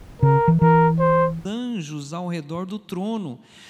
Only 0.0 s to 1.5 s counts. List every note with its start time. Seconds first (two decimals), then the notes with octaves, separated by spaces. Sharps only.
0.22 C#3 A#4
0.48 E3
0.61 E3 A#4
0.99 C5